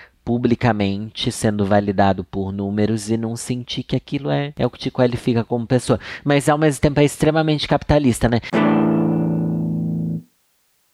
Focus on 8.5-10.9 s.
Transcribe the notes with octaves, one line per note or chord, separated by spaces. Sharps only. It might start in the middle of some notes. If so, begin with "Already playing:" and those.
E2 A2 E3 A3 D4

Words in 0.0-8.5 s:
publicamente sendo validado por números e não sentir que aquilo é, é o que te qualifica como pessoa. Mas ao mesmo tempo é extremamente capitalista, né?